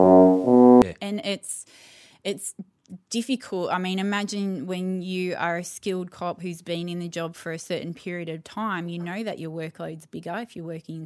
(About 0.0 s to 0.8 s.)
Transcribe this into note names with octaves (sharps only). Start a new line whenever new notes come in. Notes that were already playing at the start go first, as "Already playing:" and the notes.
Already playing: F#2
B2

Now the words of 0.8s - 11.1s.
Yeah. And it's it's difficult. I mean, imagine when you are a skilled cop who's been in the job for a certain period of time, you know that your workload's bigger if you're working in